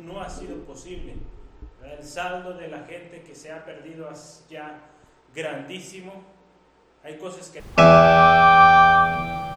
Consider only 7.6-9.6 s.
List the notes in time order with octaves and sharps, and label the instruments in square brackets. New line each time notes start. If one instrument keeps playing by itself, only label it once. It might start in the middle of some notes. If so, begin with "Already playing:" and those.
[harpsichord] E2 E5 G#5 [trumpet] G5 [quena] D6